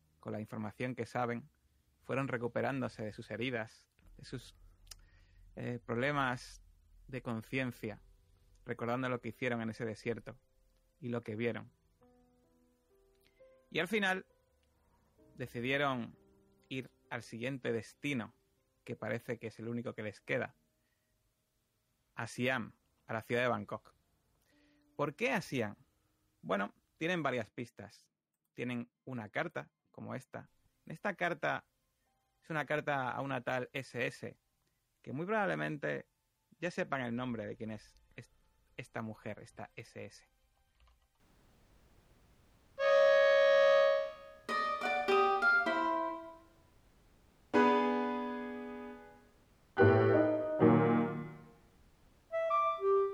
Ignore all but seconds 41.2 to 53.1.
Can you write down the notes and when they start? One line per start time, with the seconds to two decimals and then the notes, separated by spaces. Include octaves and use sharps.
42.80 C#5 D#5
44.49 D5 D#5
44.81 D5 F#5 D6
45.08 G4 D#6
45.42 F5
45.66 E4 C5 B5
47.54 B3 D4 G#4 B4
49.77 A2 B3 G4 F#6
50.14 D#4
50.59 A#2 D#3 F#3
52.33 E5
52.50 D6
52.81 G4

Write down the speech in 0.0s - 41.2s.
con la información que saben, fueron recuperándose de sus heridas, de sus eh, problemas de conciencia, recordando lo que hicieron en ese desierto y lo que vieron. Y al final decidieron ir al siguiente destino, que parece que es el único que les queda, a Siam, a la ciudad de Bangkok. ¿Por qué a Siam? Bueno, tienen varias pistas. Tienen una carta, como esta. Esta carta es una carta a una tal SS, que muy probablemente ya sepan el nombre de quién es esta mujer, esta SS.